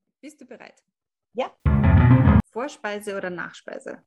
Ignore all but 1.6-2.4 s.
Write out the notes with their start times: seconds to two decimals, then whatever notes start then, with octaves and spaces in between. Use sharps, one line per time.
1.65 C#2
1.83 F2 A2
1.96 G#2 B2
2.10 C3 C4
2.25 A#1 F2 G#2 A#3